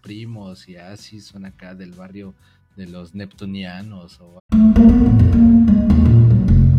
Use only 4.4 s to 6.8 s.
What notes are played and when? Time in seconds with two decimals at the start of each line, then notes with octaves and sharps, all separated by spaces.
4.52 A3
4.76 A#3
4.89 B3
5.06 A2
5.19 F2
5.33 A#3
5.68 G#3
5.90 D#2
6.06 A#2
6.30 F#3
6.48 F1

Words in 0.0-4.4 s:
primos y así son acá del barrio de los neptunianos o